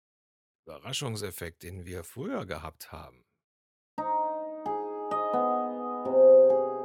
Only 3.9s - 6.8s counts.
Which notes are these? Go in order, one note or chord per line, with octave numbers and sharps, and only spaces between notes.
D#4
G#4
D#5
B3
C3
G#4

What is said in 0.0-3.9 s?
Überraschungseffekt, den wir früher gehabt haben,